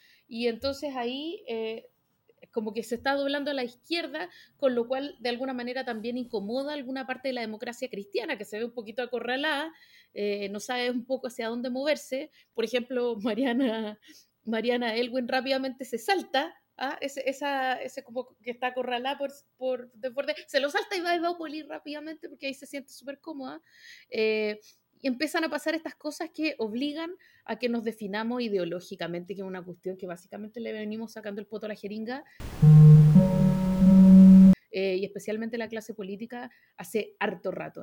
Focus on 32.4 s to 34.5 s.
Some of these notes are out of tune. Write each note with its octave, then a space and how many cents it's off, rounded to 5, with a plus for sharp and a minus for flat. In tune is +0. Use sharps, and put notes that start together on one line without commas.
D#3 -35
F#3 +15
F#3 +40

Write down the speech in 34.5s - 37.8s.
eh, y especialmente la clase política hace harto rato.